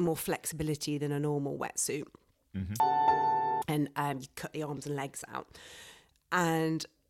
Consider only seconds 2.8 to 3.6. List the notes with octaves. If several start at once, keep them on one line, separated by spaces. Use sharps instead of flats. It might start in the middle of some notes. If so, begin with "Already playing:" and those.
Already playing: F#5 A5
A5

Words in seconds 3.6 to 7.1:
and um, you cut the arms and legs out, and